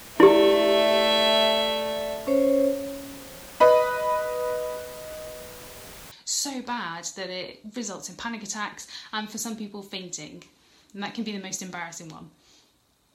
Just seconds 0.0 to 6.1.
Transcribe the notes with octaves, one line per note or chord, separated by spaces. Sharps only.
A3 E4 G4 D5 E5
C#4 C5 C#5
B4 D#5 B5